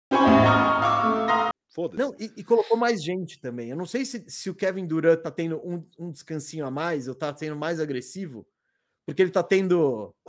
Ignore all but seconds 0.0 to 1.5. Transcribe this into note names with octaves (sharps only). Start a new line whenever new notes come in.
C#4 G4 C5 G#5 B5 C#6
A1 E2 E4 D#5
D#5 A#5 C#6 D#6 F6
F5 C#6 D6 E6
A3
F5 A#5 C6 D#6 A#6